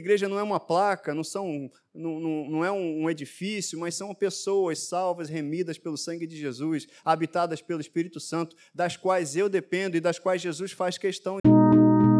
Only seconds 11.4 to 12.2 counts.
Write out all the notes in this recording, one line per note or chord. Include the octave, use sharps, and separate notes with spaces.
B2 G#3 D#4
D#4
B2 G#3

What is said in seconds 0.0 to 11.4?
igreja não é uma placa, não, são, não, não, não é um edifício, mas são pessoas salvas, remidas pelo sangue de Jesus, habitadas pelo Espírito Santo, das quais eu dependo e das quais Jesus faz questão